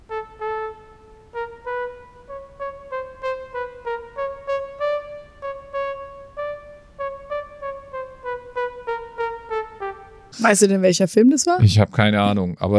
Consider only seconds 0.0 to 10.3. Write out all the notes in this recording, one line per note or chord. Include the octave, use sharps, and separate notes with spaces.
A4
A4
A#4
B4
C#5
C#5
C5
C5
B4
A#4
C#5
C#5
D5
C#5
C#5
D5
C#5
D5
C#5
C5
B4
B4
A#4
A#4
A4
G4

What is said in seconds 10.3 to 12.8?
Weißt du denn, welcher Film das war? Ich habe keine Ahnung, aber